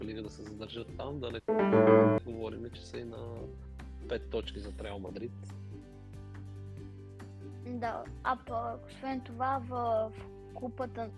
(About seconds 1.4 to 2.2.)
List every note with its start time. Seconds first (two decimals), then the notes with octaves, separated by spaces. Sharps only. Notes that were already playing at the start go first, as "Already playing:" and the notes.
1.48 A3
1.59 G3
1.72 A2
1.87 A2
2.02 A2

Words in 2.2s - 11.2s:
говорим, че са и на 5 точки за Реал Мадрид. Да, а пък освен това в купата,